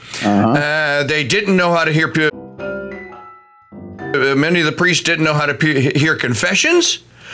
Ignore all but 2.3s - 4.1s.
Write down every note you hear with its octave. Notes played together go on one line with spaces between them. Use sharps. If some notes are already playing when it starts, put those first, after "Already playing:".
C2 B4
C#2 G3 C4 D5 F6 D#7
F#4 B6
G#5 E6
G1 F2
C#3 A#3 E4 G4 F#5 A6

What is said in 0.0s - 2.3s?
Uh, they didn't know how to hear.